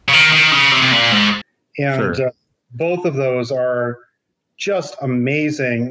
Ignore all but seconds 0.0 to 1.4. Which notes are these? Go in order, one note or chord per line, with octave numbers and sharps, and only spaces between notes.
C#3
D#3
D#3
C#3
C3
C3
A#2
G#2